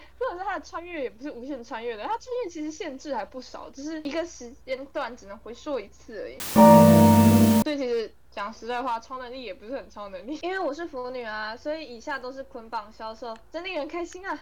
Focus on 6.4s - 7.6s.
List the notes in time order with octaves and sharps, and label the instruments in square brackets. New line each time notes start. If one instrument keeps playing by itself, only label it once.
[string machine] G2 E3 A#3 [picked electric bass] A3 [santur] D5 F#5 A#5